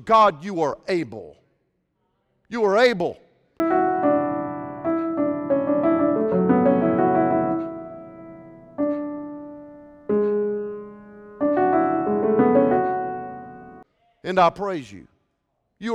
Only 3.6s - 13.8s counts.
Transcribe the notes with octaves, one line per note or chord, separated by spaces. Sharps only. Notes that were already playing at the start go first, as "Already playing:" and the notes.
Already playing: E4
F#4
D4
E4
D4
C#4
D4
E4
D4
A3
F#3
B3
C#4
E4
F#4
E4
E4
D4
G#3
D4
F#4
E4
G#3
A3
B3
C#4
F#4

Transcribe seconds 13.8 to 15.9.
and I praise you. You